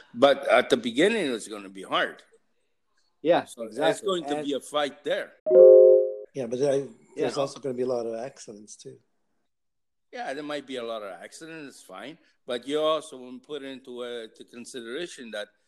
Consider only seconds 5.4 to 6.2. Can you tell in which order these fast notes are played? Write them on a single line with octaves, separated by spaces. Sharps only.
D#5 F#4 C5 G#4